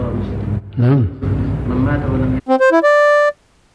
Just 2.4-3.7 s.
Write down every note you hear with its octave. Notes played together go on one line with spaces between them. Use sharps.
C4
C5
E4
D5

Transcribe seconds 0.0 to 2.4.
نعم. من مات ولم